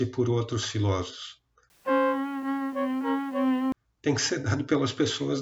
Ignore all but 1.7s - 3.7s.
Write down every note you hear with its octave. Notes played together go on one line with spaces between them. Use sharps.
C#4 C5
C#4
C4 C#5
C#4 A#4
C4 C#5